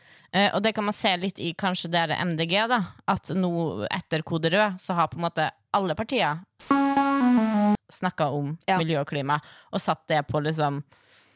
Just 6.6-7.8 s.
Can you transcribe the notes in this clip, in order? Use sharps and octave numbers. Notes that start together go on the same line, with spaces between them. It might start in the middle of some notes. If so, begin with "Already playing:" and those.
C#4
C#4
B3
A3
G#3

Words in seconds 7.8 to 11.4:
snakka om Ja. miljø og klima, og satt det på liksom